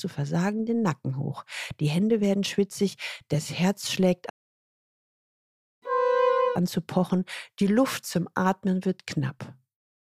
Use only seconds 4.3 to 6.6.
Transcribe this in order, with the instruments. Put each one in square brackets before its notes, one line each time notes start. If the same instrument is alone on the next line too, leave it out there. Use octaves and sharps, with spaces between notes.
[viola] B4 [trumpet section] C5